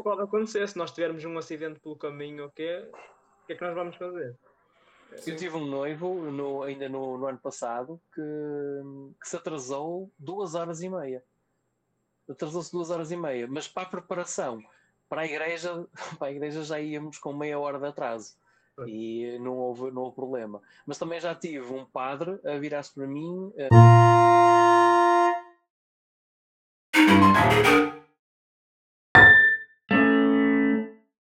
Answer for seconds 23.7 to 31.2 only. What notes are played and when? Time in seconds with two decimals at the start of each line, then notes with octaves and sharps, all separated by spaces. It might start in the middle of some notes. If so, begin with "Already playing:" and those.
23.71 A#2 F4 A#5
26.94 D#4
27.07 G2 E4
27.22 G3 C6
27.34 D#1 D#2 E5 G#6
27.50 G#4
27.64 D3 A#4 G5 D#6
29.15 A6
29.91 A3 C#4